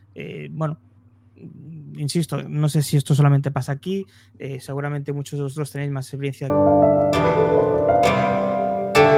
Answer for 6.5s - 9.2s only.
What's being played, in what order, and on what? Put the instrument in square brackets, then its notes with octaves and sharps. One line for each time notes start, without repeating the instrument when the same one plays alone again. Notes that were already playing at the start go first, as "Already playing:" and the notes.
Already playing: [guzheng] G2 D3 G3 D4
[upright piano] F5
E5
D5
[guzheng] E2 B2 G3 D4 [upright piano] D5
[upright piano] B4
A4
B4
C5
D5
F5
[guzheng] C3 G3 B3
[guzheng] D3 A3 D4 A4 [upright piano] G5